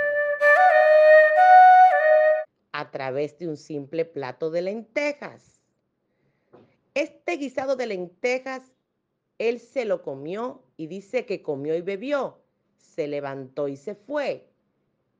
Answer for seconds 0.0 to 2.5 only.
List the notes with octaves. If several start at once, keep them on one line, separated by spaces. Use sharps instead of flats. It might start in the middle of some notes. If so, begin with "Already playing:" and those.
Already playing: D5
D5
F#5
D#5
F#5
D5
D#5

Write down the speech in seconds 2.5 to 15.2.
a través de un simple plato de lentejas. Este guisado de lentejas, él se lo comió y dice que comió y bebió. Se levantó y se fue.